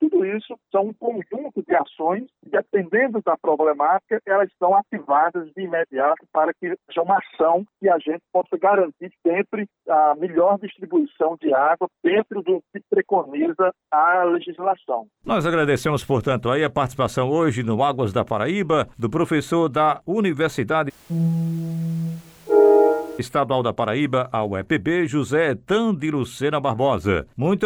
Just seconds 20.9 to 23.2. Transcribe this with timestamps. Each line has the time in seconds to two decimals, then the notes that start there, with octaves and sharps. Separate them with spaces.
21.09 E3
22.49 D#4 E4 G#4 A#4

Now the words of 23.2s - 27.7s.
Estadual da Paraíba, a UEPB, José Etan de Lucena Barbosa. Muito